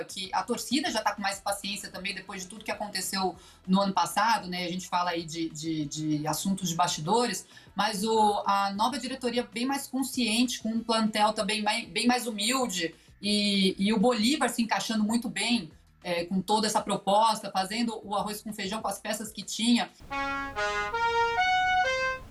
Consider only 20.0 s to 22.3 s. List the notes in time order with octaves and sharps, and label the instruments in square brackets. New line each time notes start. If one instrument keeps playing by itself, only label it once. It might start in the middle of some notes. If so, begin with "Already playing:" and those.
[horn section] C#4
G#3
A#4
F#5
C5